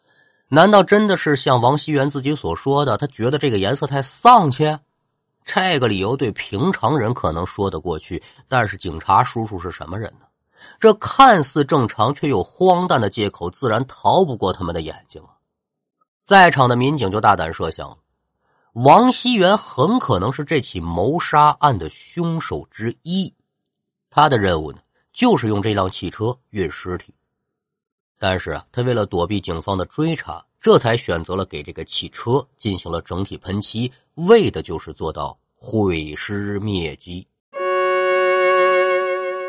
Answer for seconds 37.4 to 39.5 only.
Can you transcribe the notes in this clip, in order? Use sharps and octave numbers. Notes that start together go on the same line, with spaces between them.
F#4 C#5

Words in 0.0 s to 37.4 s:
难道真的是像王熙元自己所说的，他觉得这个颜色太丧气？这个理由对平常人可能说得过去，但是警察叔叔是什么人呢？这看似正常却又荒诞的借口，自然逃不过他们的眼睛啊！在场的民警就大胆设想，王熙元很可能是这起谋杀案的凶手之一。他的任务呢，就是用这辆汽车运尸体。但是啊，他为了躲避警方的追查，这才选择了给这个汽车进行了整体喷漆，为的就是做到毁尸灭迹。